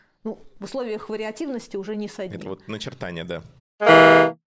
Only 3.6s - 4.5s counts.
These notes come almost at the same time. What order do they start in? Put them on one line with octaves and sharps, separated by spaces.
G#3 A#3 E3 C3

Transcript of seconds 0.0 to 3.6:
Ну, в условиях вариативности уже не с одним. Это вот начертание, да.